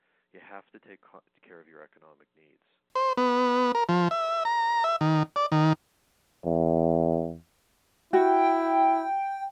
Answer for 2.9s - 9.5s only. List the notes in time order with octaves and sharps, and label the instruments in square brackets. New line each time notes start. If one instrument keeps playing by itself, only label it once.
[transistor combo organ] C5
B3
A#4
F3
E5
A#5
E5
D#3
D5
D#3
[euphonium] E2
[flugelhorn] E4 [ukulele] F#4 [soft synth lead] G5